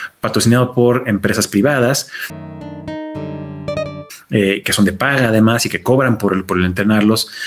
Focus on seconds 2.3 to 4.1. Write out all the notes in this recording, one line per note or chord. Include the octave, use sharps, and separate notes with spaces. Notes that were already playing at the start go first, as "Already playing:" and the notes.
Already playing: F#2 D#3 A3
D4
D#4
F#2 D3 G3
D5
D#5
D5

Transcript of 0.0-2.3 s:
patrocinado por empresas privadas